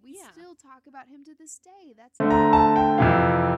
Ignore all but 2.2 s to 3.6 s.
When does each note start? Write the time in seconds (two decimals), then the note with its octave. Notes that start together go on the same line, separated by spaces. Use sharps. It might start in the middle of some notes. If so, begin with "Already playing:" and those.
Already playing: D3 A3 C4
2.30 A#5
2.53 A5
2.76 G5
2.98 F2 C3 E3 F5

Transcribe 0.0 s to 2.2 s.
We Yeah. still talk about him to this day. That's